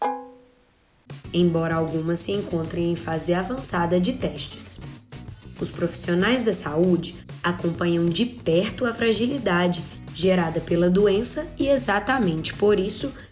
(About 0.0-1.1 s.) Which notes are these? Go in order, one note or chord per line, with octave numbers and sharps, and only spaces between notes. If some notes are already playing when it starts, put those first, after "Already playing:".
C4 B4 G#5